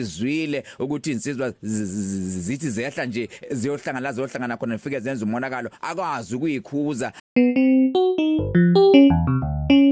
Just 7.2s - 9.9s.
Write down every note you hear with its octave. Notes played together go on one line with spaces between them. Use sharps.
B3
C4
F#4
D#4
G1
F3
G4
C#4
E2
C3
D2
C#4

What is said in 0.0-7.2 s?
zwile ukuthi insizwa zithi zehla nje ziyohlangana la ziyohlangana khona ifike zenza umonakalo akwazi ukuyikhuza